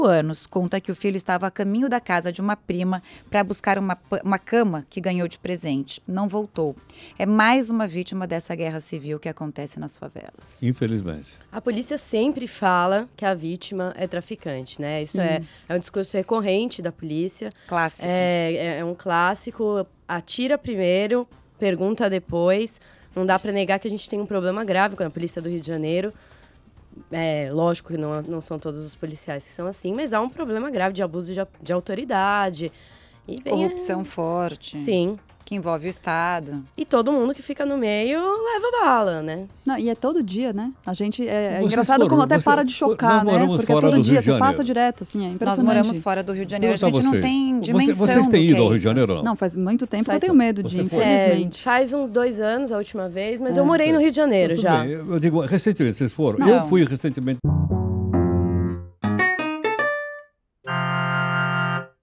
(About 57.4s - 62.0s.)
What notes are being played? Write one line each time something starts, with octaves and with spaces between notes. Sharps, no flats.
F2 D3
F#2 A2 F#3
F2
G#2
F#4
D#4
A4
D5
C3 F3 F6 G6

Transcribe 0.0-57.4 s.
anos conta que o filho estava a caminho da casa de uma prima para buscar uma, uma cama que ganhou de presente. Não voltou. É mais uma vítima dessa guerra civil que acontece nas favelas. Infelizmente. A polícia sempre fala que a vítima é traficante, né? Isso é, é um discurso recorrente da polícia. Clássico. É, é- é um clássico. Atira primeiro, pergunta depois. Não dá para negar que a gente tem um problema grave com a polícia do Rio de Janeiro. É, lógico que não, não são todos os policiais que são assim, mas há um problema grave de abuso de, de autoridade. E vem- Corrupção forte. Sim. Que envolve o Estado. E todo mundo que fica no meio leva bala, né? Não, e é todo dia, né? A gente. É, é Vocês engraçado foram- como até você- para de chocar, nós né? Porque fora todo do dia você passa direto, assim, é Nós impressionante. moramos fora do Rio de Janeiro. A gente não você? tem Você- dimensão Vocês do têm ido é ao Rio de. Janeiro não? Não, faz muito tempo Faz eu tenho medo de, Você infelizmente. É, faz uns dois anos a última vez, mas É. eu morei no Rio de Janeiro já. bem, Eu digo, recentemente, vocês foram? Não. Eu fui recentemente